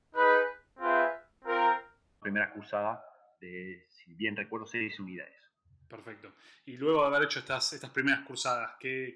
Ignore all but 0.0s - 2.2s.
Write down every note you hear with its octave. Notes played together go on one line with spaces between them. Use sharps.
D#4 G#4 B4
C4 F4 G#4 B4 E5
C4 F4 A#4